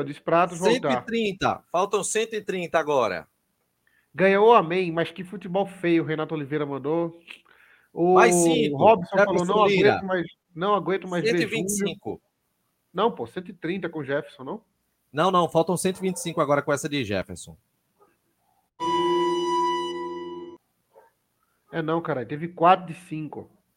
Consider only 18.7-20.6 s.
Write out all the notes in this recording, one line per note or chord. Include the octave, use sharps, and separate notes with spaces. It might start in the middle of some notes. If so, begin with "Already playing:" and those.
F2 E3 B5